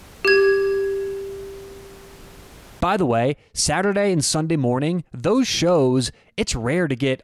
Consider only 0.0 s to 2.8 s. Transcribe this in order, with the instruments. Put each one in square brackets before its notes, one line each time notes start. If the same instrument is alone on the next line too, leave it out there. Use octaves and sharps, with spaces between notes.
[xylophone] G4 G#6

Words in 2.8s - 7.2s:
by the way, Saturday and Sunday morning, those shows, it's rare to get